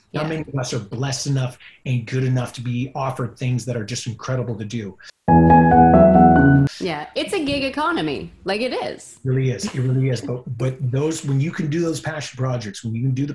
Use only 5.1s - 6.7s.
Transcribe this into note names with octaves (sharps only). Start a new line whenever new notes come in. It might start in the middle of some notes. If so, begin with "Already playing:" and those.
E2 G#5
E2 G#5
E2 F#5
F#3 E5
E2 F#5
C#3 F#6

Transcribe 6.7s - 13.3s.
Yeah, it's a gig economy, like it is. It really is. It really is. But but those when you can do those passion projects, when you can do the